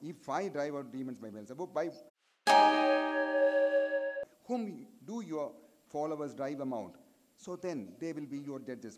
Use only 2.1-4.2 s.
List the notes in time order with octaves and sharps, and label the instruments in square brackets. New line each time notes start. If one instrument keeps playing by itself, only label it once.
[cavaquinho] D#4 G4 G#5 [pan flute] C#5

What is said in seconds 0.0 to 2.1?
If I drive out demons by Beelzebub, by